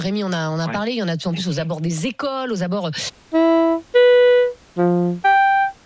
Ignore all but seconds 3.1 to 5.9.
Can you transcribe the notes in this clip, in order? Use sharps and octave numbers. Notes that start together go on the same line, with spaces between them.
E4
B4
F3
G5